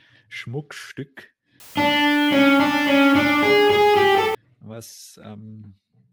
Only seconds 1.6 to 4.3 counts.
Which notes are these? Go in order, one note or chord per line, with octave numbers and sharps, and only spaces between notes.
D4
C#4
D4
C#4
D4
G#4
G#4
G4
A4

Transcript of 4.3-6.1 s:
was ähm,